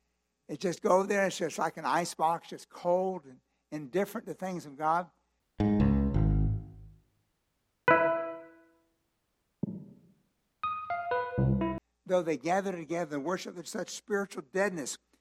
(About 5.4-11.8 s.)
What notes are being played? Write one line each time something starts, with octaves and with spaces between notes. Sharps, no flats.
G#2
C#2
G#1
E4 B4
D#6
F5
B4
C2
E4